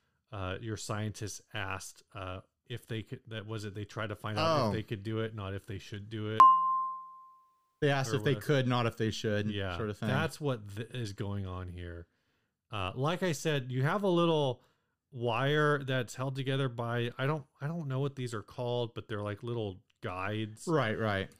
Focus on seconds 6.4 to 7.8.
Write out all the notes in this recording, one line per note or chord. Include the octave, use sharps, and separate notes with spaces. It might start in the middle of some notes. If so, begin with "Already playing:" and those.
Already playing: C6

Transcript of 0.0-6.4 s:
uh, your scientists asked uh, if they could. That was it. They tried to find out Oh. if they could do it, not if they should do it.